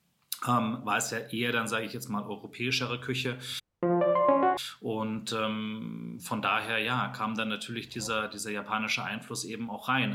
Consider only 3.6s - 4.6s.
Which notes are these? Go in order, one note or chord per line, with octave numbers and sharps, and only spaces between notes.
F3
D5
C6
C#4
F#4